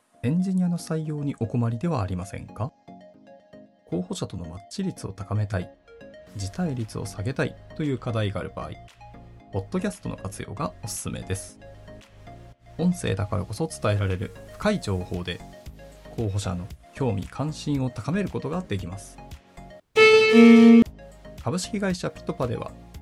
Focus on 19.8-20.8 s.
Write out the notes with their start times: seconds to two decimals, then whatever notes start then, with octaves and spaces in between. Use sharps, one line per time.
19.97 A4
20.32 A#3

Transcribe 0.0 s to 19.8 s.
エンジニアの採用にお困りではありませんか？候補者とのマッチ率を高めたい、辞退率を下げたいという課題がある場合、ポッドキャストの活用がおすすめです。音声だからこそ伝えられる深い情報で、候補者の興味関心を高めることができます。